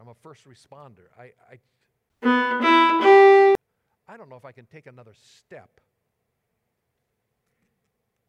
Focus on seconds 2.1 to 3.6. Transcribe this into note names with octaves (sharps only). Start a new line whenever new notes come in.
B3
E4
G4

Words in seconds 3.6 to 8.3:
I don't know if I can take another step.